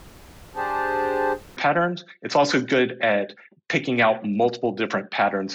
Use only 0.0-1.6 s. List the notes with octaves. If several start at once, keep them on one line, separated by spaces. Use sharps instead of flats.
D4 G4 G#4 C5 A5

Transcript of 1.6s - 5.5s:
patterns it's also good at picking out multiple different patterns